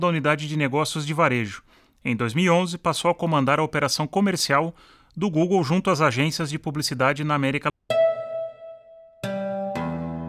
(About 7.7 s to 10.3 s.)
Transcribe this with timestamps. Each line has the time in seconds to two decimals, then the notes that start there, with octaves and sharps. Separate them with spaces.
7.90 E5
9.24 G3
9.75 E2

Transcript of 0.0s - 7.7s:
da unidade de negócios de varejo. Em 2011, passou a comandar a operação comercial do Google junto às agências de publicidade na América